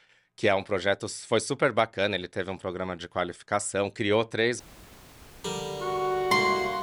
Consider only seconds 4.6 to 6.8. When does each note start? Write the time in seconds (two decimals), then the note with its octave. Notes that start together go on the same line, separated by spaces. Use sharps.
5.44 D3 G3 A#4
5.81 F#4
6.31 C2 A#3 C6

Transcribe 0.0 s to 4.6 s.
Que é um projeto, foi super bacana, ele teve um programa de qualificação, criou três